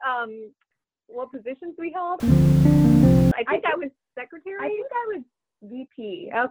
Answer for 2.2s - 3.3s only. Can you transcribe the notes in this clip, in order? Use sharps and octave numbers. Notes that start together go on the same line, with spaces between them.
A#3
D2 D3 F3 C4
D4
A#3
C2 C3 F3 C4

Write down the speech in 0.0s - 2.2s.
um what positions we held.